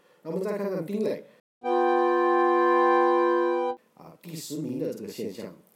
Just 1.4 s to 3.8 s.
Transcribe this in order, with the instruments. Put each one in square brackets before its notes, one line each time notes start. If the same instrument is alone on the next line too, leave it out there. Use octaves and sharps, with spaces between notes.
[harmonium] B3 G5 [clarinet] F4